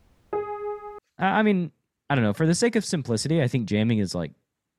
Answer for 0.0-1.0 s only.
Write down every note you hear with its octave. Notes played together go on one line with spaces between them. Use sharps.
G#4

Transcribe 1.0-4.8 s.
I I mean, I don't know. For the sake of simplicity, I think jamming is like